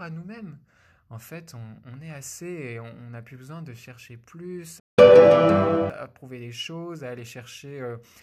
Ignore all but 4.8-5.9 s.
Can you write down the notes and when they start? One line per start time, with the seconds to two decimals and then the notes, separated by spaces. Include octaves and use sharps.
4.98 G2 B4 D5
5.16 E3
5.31 E3
5.49 G2